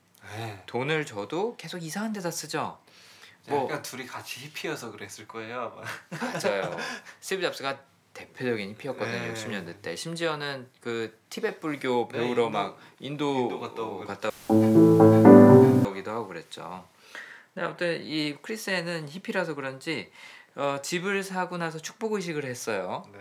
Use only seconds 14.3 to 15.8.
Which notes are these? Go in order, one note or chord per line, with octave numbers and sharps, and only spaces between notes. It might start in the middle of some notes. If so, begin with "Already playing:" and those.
A2
E3 A3
A2
G3 B3 D4
C3